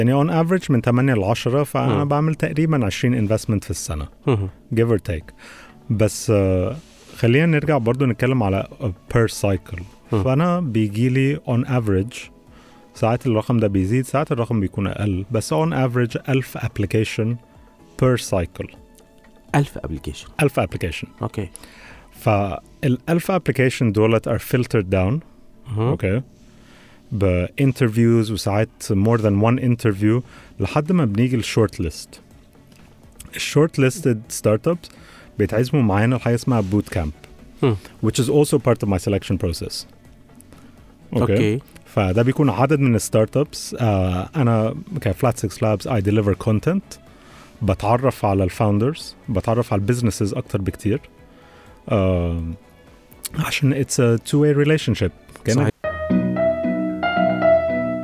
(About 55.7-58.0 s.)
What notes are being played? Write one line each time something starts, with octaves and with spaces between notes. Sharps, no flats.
E2 D#5
B2 F#3 B3 D#4
E2 E5
B2 F#3 B3 D#4
E2
F5
B2 F#3 B3 D#4 E5
F5
E2 E5
B2 F#3 B3 D#4